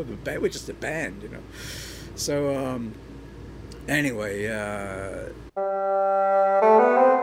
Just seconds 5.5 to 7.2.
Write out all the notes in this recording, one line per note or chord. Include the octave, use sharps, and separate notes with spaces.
G3
A3
B3
C4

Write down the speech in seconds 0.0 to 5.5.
The band, we're just a band, you know." So um, anyway, uh,